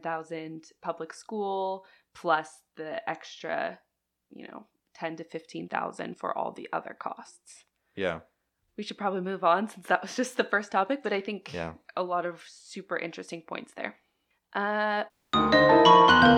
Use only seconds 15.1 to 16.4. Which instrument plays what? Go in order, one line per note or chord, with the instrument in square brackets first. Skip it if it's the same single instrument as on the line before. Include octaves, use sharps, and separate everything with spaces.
[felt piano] D2 D#3 [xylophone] D#6
[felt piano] D3 C5 A#6 [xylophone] D#5
[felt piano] D#4 E5 [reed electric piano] E4 A#4 A5
[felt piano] F3 [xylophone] B5 C#6
[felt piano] E2 [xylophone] C6 F#6 F#7
[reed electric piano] D2 B3 F5 [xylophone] A#4 G6